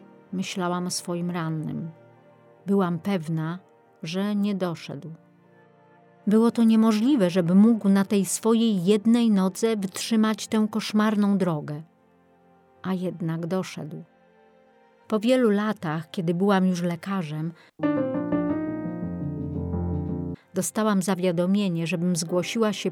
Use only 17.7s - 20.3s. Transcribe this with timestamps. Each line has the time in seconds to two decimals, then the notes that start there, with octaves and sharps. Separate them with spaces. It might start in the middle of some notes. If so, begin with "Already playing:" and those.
17.79 D#3 D4
17.96 A#2 C4
18.14 F3 D4
18.32 A#1 D4
18.49 A#1 D#4
18.67 A#2
18.85 F3
19.02 F2
19.20 D3
19.38 F1
19.55 F1
19.73 F2
19.91 D3
20.09 F2